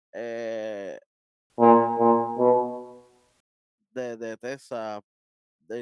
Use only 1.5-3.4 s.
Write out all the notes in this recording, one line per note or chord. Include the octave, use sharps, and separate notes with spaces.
A#2
A#2
B2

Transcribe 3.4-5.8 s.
de, de Tesa, de